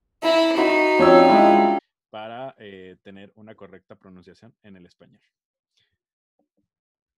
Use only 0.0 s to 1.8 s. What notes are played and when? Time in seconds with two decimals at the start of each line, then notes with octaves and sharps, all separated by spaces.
0.23 E4 A#5
0.57 D#4 F#4 B5
0.99 F2 C#4 D4 C#5 G5 E6
1.28 G#3 E4 F4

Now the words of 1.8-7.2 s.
para eh, tener una correcta pronunciación en el español.